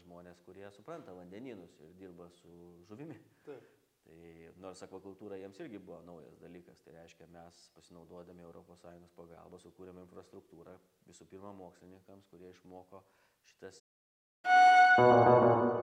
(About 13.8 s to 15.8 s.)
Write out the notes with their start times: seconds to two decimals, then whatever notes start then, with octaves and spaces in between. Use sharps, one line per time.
14.47 F#5
14.98 B2
15.11 A#2
15.26 B2
15.42 A#2